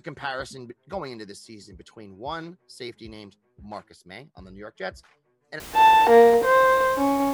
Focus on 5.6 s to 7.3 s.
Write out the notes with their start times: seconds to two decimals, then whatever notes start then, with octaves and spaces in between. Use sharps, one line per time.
5.76 A5
6.10 A#3
6.45 C5
6.98 C#4